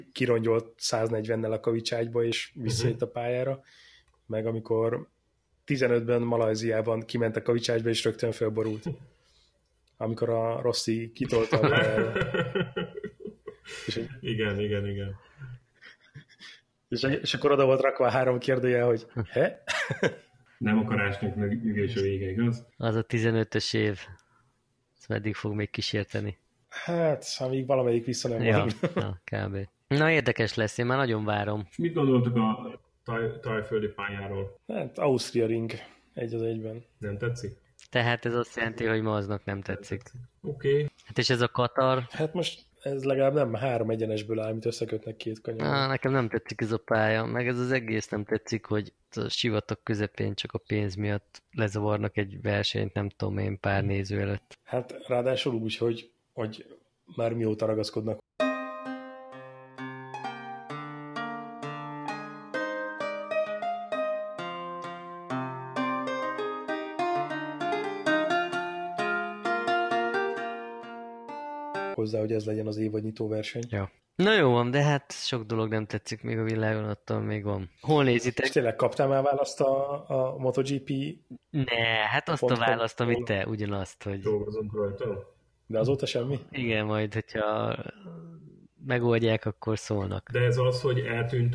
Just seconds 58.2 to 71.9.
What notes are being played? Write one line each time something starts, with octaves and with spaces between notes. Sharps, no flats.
C4 D#5
C4
C3
C3
G#5
A#3 G5
D3
A#3
D3
G#3 G#5
D#4 C5
G#3 D5
D#5
G#3
F5
C4 D#5
F3
F3
C3
C4 D5
C5
D#4
G#4
D#4 G4
F4
D3
D#4
G#3 F4
G#4
G4
F3 D#4
F4
F3 F4
G#3 F4
A#3 F4
F4
A#3 F4
G4
A#3 F4
A#3
D4
G3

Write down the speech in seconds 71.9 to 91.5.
hozzá, hogy ez legyen az évadnyitó verseny. Ja. Na jó van, de hát sok dolog nem tetszik még a világon, attól még van. Hol nézitek? És tényleg kaptál már választ a, a MotoGP? Ne, hát azt a választ, amit te, ugyanazt, hogy... Dolgozunk rajta. De azóta semmi? Igen, majd, hogyha megoldják, akkor szólnak. De ez az, hogy eltűnt